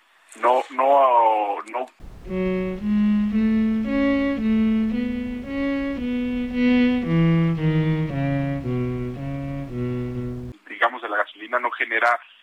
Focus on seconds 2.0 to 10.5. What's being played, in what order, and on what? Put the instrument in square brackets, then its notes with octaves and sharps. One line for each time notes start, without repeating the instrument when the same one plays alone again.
[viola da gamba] F#3
G#3
A3
C#4
A3
B3
C#4
B3
B3
E3
D#3
C#3
B2
C#3
B2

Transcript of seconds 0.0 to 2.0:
no, no, no,